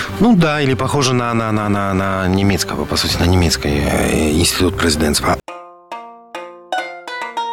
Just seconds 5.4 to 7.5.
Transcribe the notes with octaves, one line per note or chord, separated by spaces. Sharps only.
F3
A#3
F3
F#5
F3 F5
B4
A#3
A#4